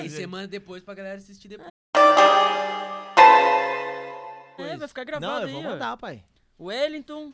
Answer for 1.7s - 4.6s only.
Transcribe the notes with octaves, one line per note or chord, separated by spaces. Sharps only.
D#3 D5
G3 G4 G#4
C#3 B4 C5 A5